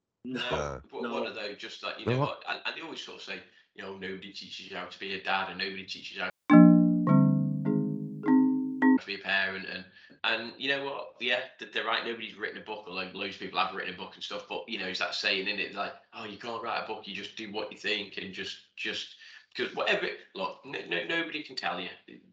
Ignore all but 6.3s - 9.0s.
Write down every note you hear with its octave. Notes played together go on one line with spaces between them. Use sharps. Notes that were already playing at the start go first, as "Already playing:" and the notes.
F3 A#3 D4
D3 G3 C4
D#3 G#3 C4 D#4 G#4
C4 D#4 G#4
C4 D#4 G#4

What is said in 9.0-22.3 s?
to be a parent, and and you know what, yeah, th- they're right. Nobody's written a book, although loads of people have written a book and stuff. But you know, it's that saying in it, like, oh, you can't write a book, you just do what you think, and just just because whatever. Look, no, no, nobody can tell you